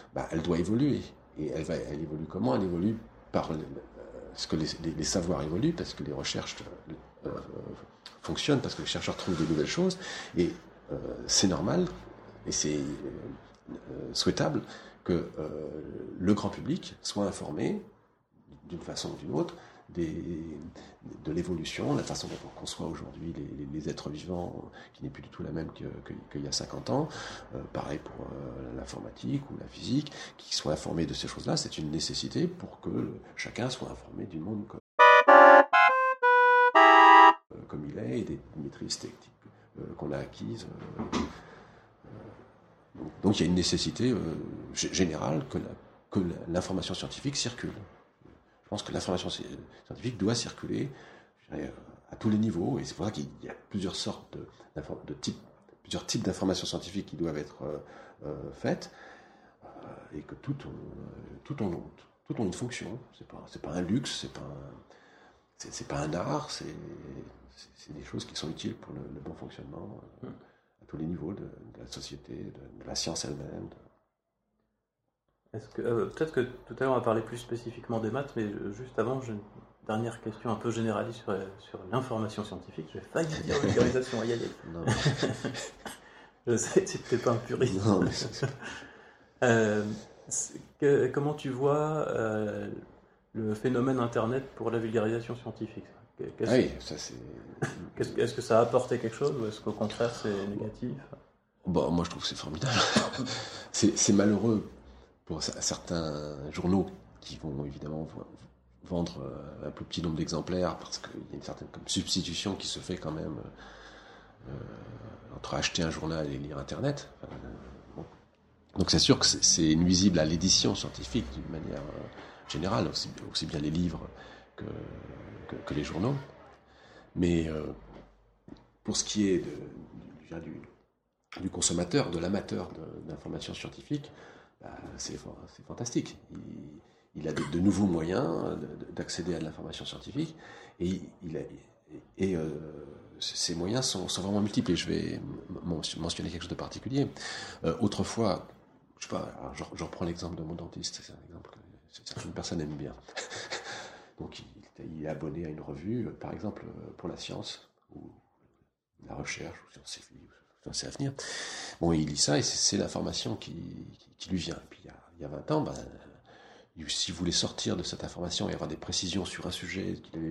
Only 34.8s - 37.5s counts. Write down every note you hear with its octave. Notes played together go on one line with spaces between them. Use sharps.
B4 D5 D#5 B5 D6 D#6
C#4 D4 F4 G4 C#5 D5
F5 F#5 G#5 C6 E6
C5
B4
E4 G4 G#4 E5 A#5 B5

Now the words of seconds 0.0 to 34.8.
bah, elle doit évoluer. Et elle, évolue comment? Elle évolue par ce que les, savoirs évoluent, parce que les recherches euh, fonctionnent, parce que les chercheurs trouvent de nouvelles choses. Et euh, c'est normal, et c'est souhaitable que le grand public soit informé d'une façon ou d'une autre de l'évolution, la façon dont on conçoit aujourd'hui les, êtres vivants, qui n'est plus du tout la même qu'il que, y a 50 ans. Euh, pareil pour euh, l'informatique ou la physique, qui soient informés de ces choses-là, c'est une nécessité pour que chacun soit informé du monde